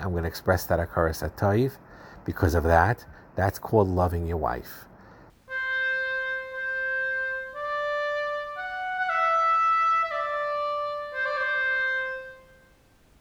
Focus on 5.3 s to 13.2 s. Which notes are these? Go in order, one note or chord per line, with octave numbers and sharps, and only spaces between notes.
C5
C5
D5
F#5
F#5
E5
E5
D5
C5
D5
C5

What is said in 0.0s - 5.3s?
I'm going to express that akaras atayv because of that. That's called loving your wife